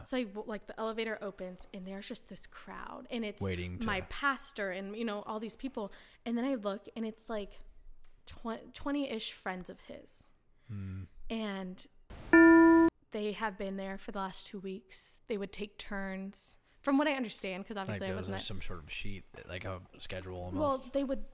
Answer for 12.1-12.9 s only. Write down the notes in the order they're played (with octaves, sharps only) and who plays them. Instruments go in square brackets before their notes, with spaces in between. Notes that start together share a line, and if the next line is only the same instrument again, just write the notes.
[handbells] E4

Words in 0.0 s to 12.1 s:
So I, like the elevator opens and there's just this crowd and it's Waiting to- my pastor and you know all these people and then I look and it's like 20 ish friends of his. Hmm. And